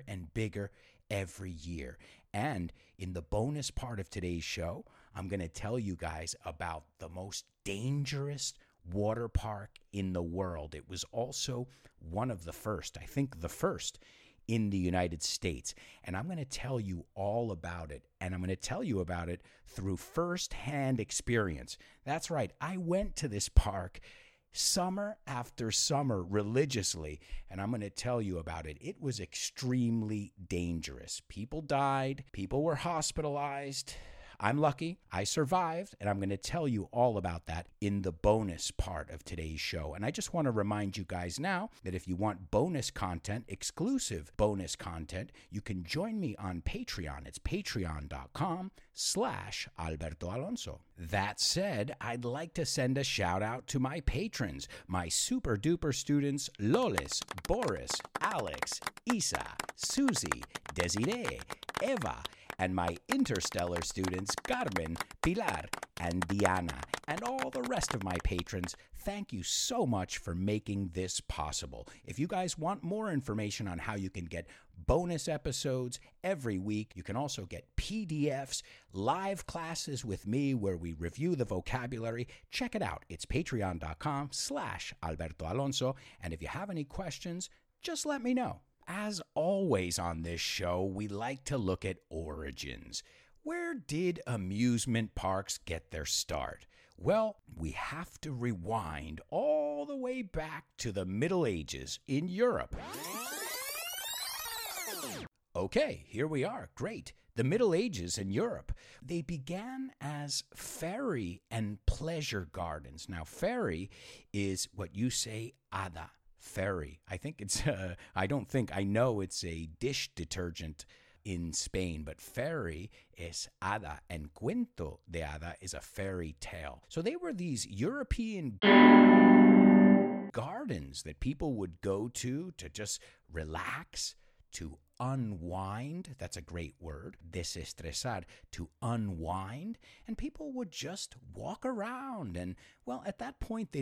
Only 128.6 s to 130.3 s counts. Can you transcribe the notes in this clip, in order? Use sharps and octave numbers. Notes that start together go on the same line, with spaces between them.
G2 B2 G3 G#3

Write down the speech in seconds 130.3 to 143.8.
gardens that people would go to to just relax, to unwind. That's a great word. Desestresar, to unwind. And people would just walk around. And, well, at that point, they